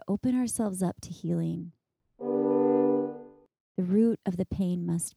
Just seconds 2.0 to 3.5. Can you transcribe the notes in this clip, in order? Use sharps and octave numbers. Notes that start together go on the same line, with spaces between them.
D3 B3 D4 G4 A#4 B4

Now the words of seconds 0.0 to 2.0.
open ourselves up to healing,